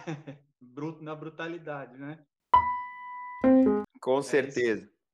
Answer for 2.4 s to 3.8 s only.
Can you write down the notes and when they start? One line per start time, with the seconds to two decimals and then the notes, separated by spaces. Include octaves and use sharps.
2.54 B5
3.44 C4
3.66 G#3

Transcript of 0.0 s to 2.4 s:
na brutalidade, né?